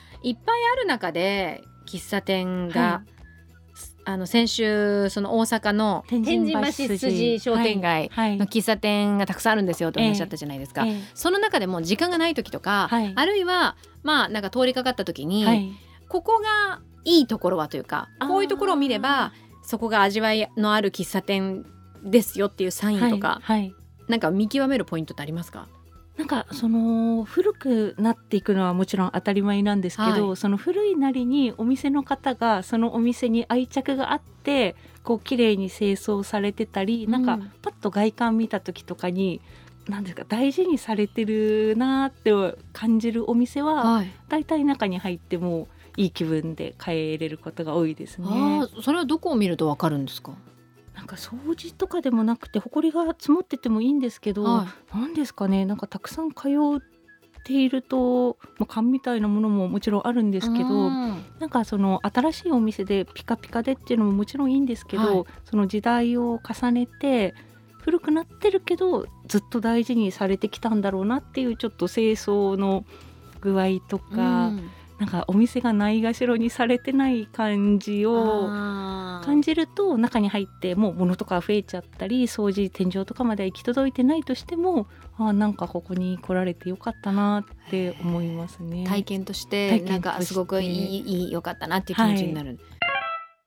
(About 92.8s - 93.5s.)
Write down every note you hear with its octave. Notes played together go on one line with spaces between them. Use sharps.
F5
C#5
G5
E5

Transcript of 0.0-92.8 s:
いっぱいある中で喫茶店が、はあの先週その大阪の天神橋筋商店街はい。の喫茶店がたくさんあるんですよとおっしゃったじゃないですか、ええ。その中でも時間がない時とか、はい。あるいはまあなんか通りかかった時に、はい。ここがいいところはというかこういうところを見ればそこが味わいのある喫茶店ですよっていうサインとか、はいはい。なんか見極めるポイントってありますか？なんかその古くなっていくのはもちろん当たり前なんですけど、はい。その古いなりにお店の方がそのお店に愛着があってこう綺麗に清掃されてたり、なんかうんパッと外観見た時とかに何ですか大事にされてるなって感じるお店ははい、大体中に入ってもいい気分で帰れることが多いですね。それはどこを見るとわかるんですか？なんか掃除とかでもなくて埃が積もっててもいいんですけど、はなんですかね？なんかたくさん通っていると、まあ、缶みたいなものももちろんあるんですけどうん。なんかその新しいお店でピカピカでっていうのももちろんいいんですけど、はい。その時代を重ねて古くなってるけどずっと大事にされてきたんだろうなっていうちょっと清掃の具合とか、うんなんかお店がないがしろにされてない感じを感じると中に入ってもう物とか増えちゃったり掃除天井とかまで行き届いてないとしてもあーなんかここに来られてよかったなって思いますね。体験としてなんかすごくいいいい良かったなっていう気持ちになる、